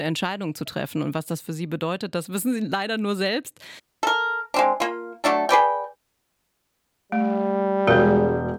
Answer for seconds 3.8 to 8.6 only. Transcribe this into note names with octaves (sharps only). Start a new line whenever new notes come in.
A4 A#4
G#3 C4 D4
A#3 F4
F#3 A3 D4 A4
G#4 B4 D5 G5
G3 A3
E1 G#3 F#4 G#4 A#4 G6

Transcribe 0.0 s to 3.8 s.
Entscheidung zu treffen. Und was das für Sie bedeutet, das wissen Sie leider nur selbst.